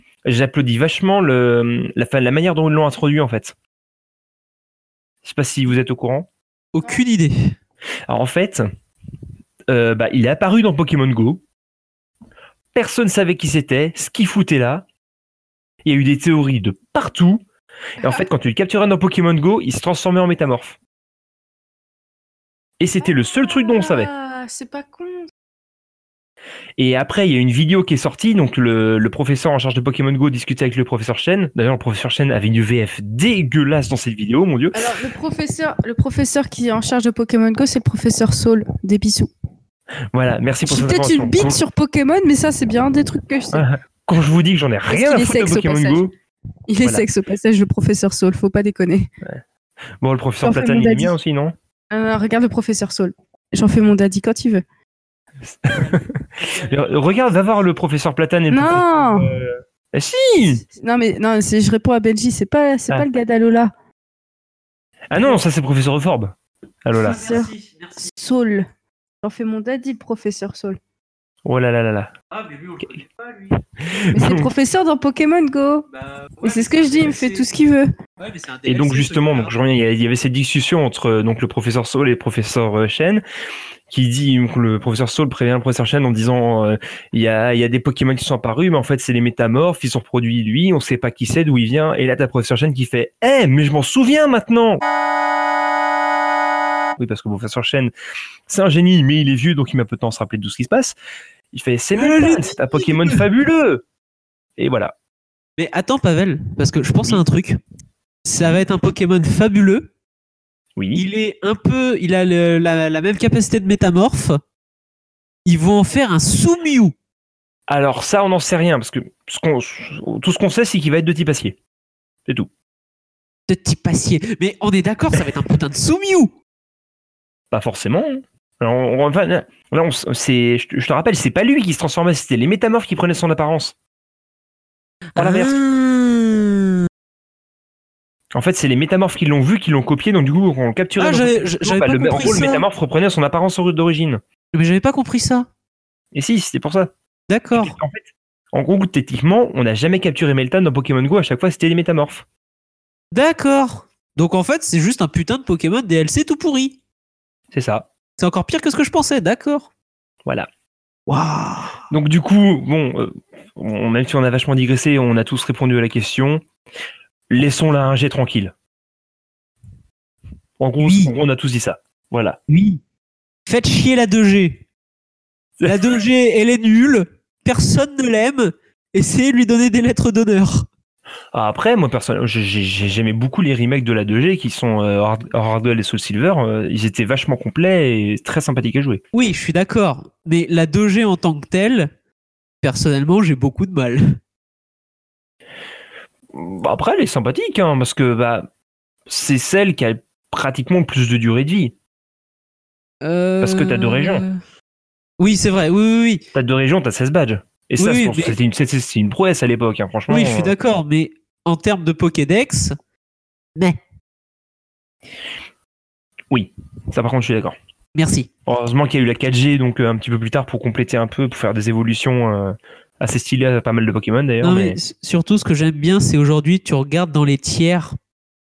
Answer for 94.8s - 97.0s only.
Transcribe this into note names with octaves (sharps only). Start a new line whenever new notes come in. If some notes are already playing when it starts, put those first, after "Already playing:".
D4 D#5 F#5 G#5 B5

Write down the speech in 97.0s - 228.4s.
Oui parce que le professeur Shen c'est un génie, mais il est vieux donc il m'a peu de temps à se rappeler de tout ce qui se passe. Il fait c'est les c'est un Pokémon fabuleux. Et voilà. Mais attends, Pavel, parce que je pense à un truc. Ça va être un Pokémon fabuleux. Oui. Il est un peu. Il a le- la, la même capacité de métamorphe. Ils vont en faire un Sumiu. Alors ça on n'en sait rien parce que ce tout ce qu'on sait c'est qu'il va être de type acier. C'est tout. de type acier. Mais on est d'accord, ça va être un putain de Sumiu. Pas forcément. hein. Alors, on- enfin, c'est, je, te- rappelle, c'est pas lui qui se transformait, c'était les métamorphes qui prenaient son apparence. L'inverse. Ah. En fait, c'est les métamorphes qui l'ont vu, qui l'ont copié, donc du coup, on le capturait, Ah, j'avais- bah, pas le, en gros, le ça. métamorphe reprenait son apparence d'origine. Mais j'avais pas compris ça. Et si, c'était pour ça. D'accord. En fait, en gros, techniquement, on n'a jamais capturé Meltan dans Pokémon Go, à chaque fois, c'était les métamorphes. D'accord. Donc en fait, c'est juste un putain de Pokémon DLC tout pourri. C'est ça. C'est encore pire que ce que je pensais, d'accord. Voilà. Waouh. Donc du coup, bon, euh, on- même si on a vachement digressé, on a tous répondu à la question. Laissons la 1G tranquille. En gros, Oui. en gros, on a tous dit ça. Voilà. Oui. Faites chier la 2G. La 2G, elle est nulle. Personne ne l'aime. Essayez de lui donner des lettres d'honneur. Après, moi personnellement, j'ai- j'ai- j'ai- j'aimais beaucoup les remakes de la 2G qui sont euh, Hard Hard Gold et Soul Silver. euh, ils étaient vachement complets et très sympathiques à jouer. Oui, je suis d'accord. Mais la 2G en tant que telle, personnellement, j'ai beaucoup de mal. Bah, Après, elle est sympathique, hein, parce que bah, c'est celle qui a pratiquement le plus de durée de vie. Parce que t'as deux régions. Euh, Oui, c'est vrai. Oui, oui, oui. T'as deux régions, t'as 16 badges. Et ça, Oui, c'était une, une prouesse à l'époque, hein, franchement. Oui, je suis euh, d'accord. Mais en termes de Pokédex, mais Ça, par contre, je suis d'accord. merci. Heureusement qu'il y a eu la 4G, donc euh, un petit peu plus tard, pour compléter un peu, pour faire des évolutions euh, assez stylées à pas mal de Pokémon d'ailleurs. Mais... surtout, ce que j'aime bien, c'est aujourd'hui, tu regardes dans les tiers,